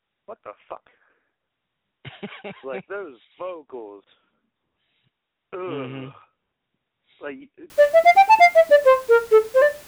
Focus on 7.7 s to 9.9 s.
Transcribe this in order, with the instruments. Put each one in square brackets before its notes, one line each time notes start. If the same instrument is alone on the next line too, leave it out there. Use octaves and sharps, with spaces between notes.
[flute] D5
E5
F5
G5
A5
F5
E5
D5
C5
A#4
A4
C5
D5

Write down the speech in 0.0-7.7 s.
what the fuck? like those vocals. Ugh. Mhm. Like